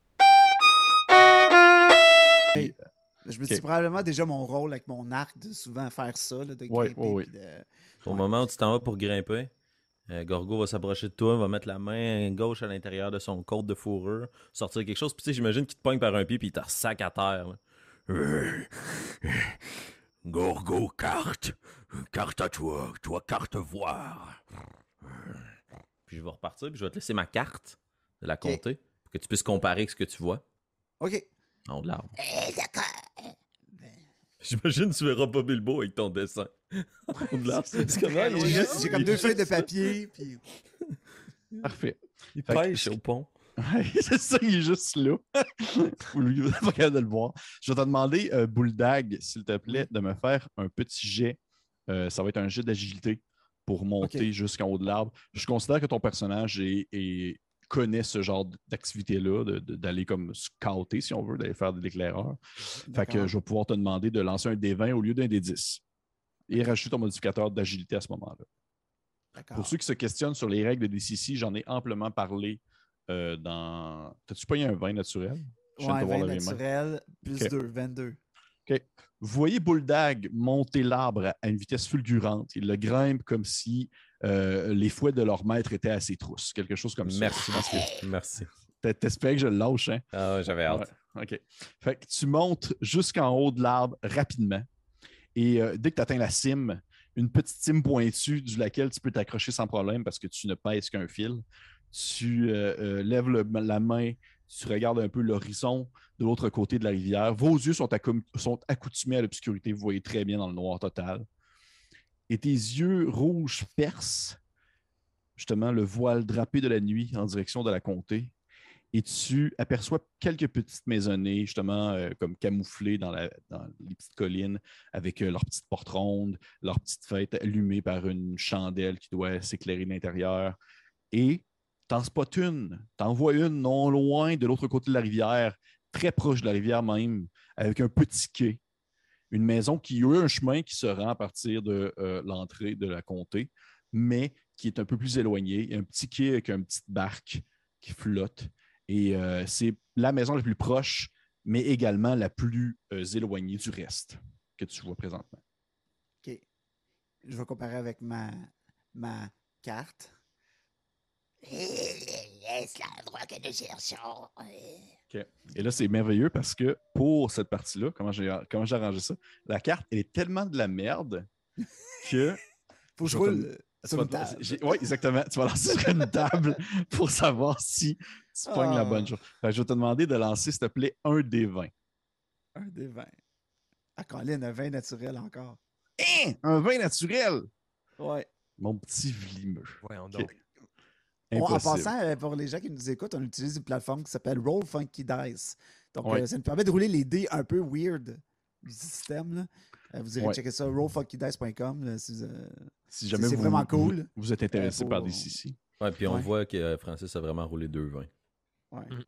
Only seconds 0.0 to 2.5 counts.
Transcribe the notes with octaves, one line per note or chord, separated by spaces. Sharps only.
G5
D#6
F#4 D#5
F4
E5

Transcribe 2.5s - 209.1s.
aller- Je me suis probablement déjà mon rôle avec mon arc de souvent faire ça, là, de grimper. ouais. puis de- Au moment où tu t'en vas pour grimper, euh, Gorgo va s'approcher de toi, va mettre la main gauche à l'intérieur de son côte de fourrure, sortir quelque chose, puis tu sais, j'imagine qu'il te pogne par un pied, puis il te ressac à terre. là. Gorgo, carte. Carte à toi. Toi, carte voir. Puis je vais repartir, puis je vais te laisser ma carte de la comté, pour que tu puisses comparer avec ce que tu vois OK. en haut de l'arbre. Eh, d'accord. J'imagine que tu verras pas Bilbo avec ton dessin. C'est? Il est J'ai comme il deux feuilles de papier, puis Parfait. Il Fait que- pêche au pont. Ouais, c'est ça, il est juste là. Vous lui vous pas capable de le voir. Je vais te demander, euh, Bulldog, s'il te plaît, de me faire un petit jet. Euh, ça va être un jet d'agilité pour monter jusqu'en haut de l'arbre. Je considère que ton personnage est- est- connaît ce genre d'activité-là, d'aller comme scouter, si on veut, d'aller faire de l'éclaireur. Fait que je vais pouvoir te demander de lancer un D20 au lieu d'un D10. Et rajouter ton modificateur d'agilité à ce moment-là. Pour ceux qui se questionnent sur les règles de DCC, j'en ai amplement parlé euh, dans. T'as-tu payé un vin naturel? Je Ouais, te voir vin lever les mains. naturel, plus Ok. 2, 22. Vous voyez Bulldog monter l'arbre à- une vitesse fulgurante. Il le grimpe comme si euh, les fouets de leur maître étaient à ses trousses. Quelque chose comme ça. Merci, merci. Merci. T'a- T'espérais que je le lâche, hein? Ah, j'avais hâte. Ouais, OK. Fait que tu montes jusqu'en haut de l'arbre rapidement. Et euh, dès que tu atteins la cime, une petite cime pointue du laquelle tu peux t'accrocher sans problème parce que tu ne pèses qu'un fil. Tu euh, euh, lèves le- la main, tu regardes un peu l'horizon de l'autre côté de la rivière. Vos yeux sont, accoutumés à l'obscurité. Vous voyez très bien dans le noir total. Et tes yeux rouges percent justement le voile drapé de la nuit en direction de la comté et tu aperçois quelques petites maisonnées, justement, euh, comme camouflées dans, les petites collines, avec euh, leurs petites portes rondes, leurs petites fêtes allumées par une chandelle qui doit s'éclairer l'intérieur. Et t'en une, t'en vois une non loin de l'autre côté de la rivière, très proche de la rivière même, avec un petit quai. Une maison qui a un chemin qui se rend à partir de euh, l'entrée de la comté, mais qui est un peu plus éloigné. Un petit quai avec une petite barque qui flotte. Et euh, c'est la maison la plus proche, mais également la plus euh, éloignée du reste que tu vois présentement. OK. Je vais comparer avec ma, ma carte. Est-ce l'endroit que nous cherchons? Et là, c'est merveilleux parce que pour cette partie-là, comment j'ai comment j'ai arrangé ça, la carte, elle est tellement de la merde que. Faut que je Je vais roule sur une table. Oui, exactement. Tu vas lancer sur une table pour savoir si tu pognes la Ah. bonne chose. Fait que je vais te demander de lancer, s'il te plaît, un des 20. Un des vins. Ah, Colin, un vin naturel encore. Hein? Un vin naturel! Ouais. Mon petit vlimeux. Voyons Ok. donc. On- en passant, euh, pour les gens qui nous écoutent, on utilise une plateforme qui s'appelle Roll Funky Dice. Donc, Ouais. euh, ça nous permet de rouler les dés un peu weird du système. là. Euh, vous irez Ouais. checker ça, rollfunkydice.com. si vous, euh, Si jamais c'est vous, vraiment vous- cool. Vous, êtes intéressé Euh, pour- par des CC. Ouais, puis on Ouais. voit que euh, Francis a vraiment roulé deux vins. Ouais, Mhm.